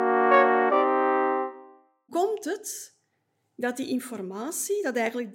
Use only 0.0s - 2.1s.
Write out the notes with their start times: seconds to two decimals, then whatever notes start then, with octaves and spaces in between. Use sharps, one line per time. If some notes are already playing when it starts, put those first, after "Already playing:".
Already playing: A#3 D4 F#4
0.29 C#5
0.69 C4 D#4 G4 D5